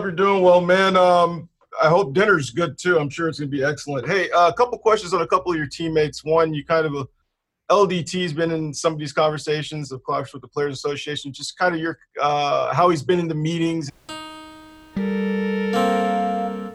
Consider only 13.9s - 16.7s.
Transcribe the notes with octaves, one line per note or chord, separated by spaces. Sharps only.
D#4
G3 A4 A#4
A#3 C4 F5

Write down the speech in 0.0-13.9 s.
you're doing well, man. Um, I hope dinner's good too. I'm sure it's gonna be excellent. Hey, uh, a couple questions on a couple of your teammates. One, you kind of a uh, LDT's been in some of these conversations, of course, with the Players Association. Just kind of your uh, how he's been in the meetings